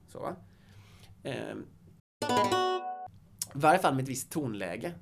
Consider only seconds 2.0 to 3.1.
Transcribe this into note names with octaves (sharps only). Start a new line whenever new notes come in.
D4
B3
G#3
G3
F#4